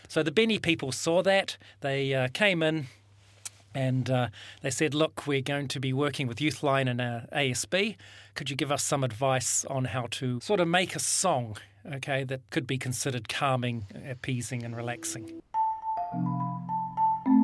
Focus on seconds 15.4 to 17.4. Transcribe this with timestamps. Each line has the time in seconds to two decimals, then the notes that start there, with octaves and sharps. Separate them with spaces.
15.54 A5
15.82 A5
15.97 F5
16.12 C3 F3 B3 D4
16.26 B5
16.40 B5
16.69 A5
16.97 A5
17.26 A3 C4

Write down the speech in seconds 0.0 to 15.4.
So the Benee people saw that. They uh, came in and uh, they said, Look, we're going to be working with Youthline and uh, ASB. Could you give us some advice on how to sort of make a song, okay, that could be considered calming, appeasing, and relaxing?